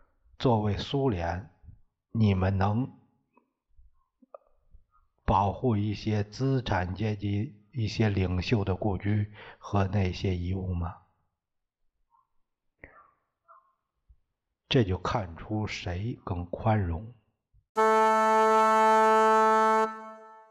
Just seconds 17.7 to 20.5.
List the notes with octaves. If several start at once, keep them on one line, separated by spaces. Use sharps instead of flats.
A3 A4